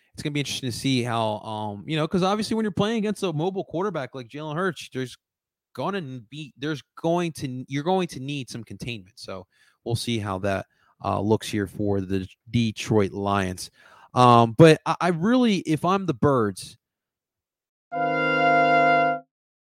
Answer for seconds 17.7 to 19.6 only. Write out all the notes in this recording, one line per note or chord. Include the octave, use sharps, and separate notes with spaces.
D#3 C4 B4 F5